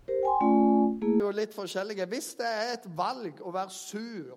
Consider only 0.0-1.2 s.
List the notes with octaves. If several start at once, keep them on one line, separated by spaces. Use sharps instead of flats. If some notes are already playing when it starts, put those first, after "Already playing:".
G4 A#4 C5
G5 G#5 C6
A3 C#4 F4 D5 G#5
A3 A#3 E4 G#4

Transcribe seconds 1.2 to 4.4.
jo litt forskjellige. Hvis det er et valg å være sur,